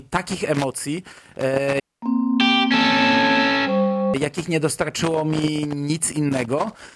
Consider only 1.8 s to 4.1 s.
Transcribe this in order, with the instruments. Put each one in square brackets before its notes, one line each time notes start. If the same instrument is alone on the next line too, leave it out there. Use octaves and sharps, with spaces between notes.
[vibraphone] A#3 C4
[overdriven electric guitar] G4
C#4 A4
[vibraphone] G3 C5 C#6